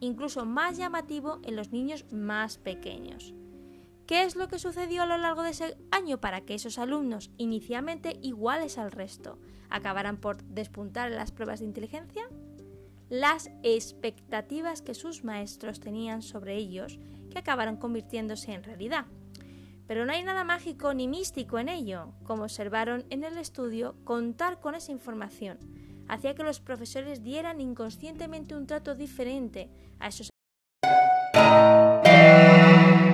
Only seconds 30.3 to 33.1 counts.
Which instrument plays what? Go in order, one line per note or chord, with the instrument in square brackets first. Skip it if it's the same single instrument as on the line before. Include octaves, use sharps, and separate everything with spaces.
[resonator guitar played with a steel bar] F#5
A2 D#5 A#5
[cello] E3 F#3 [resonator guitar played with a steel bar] D#5 F5 G5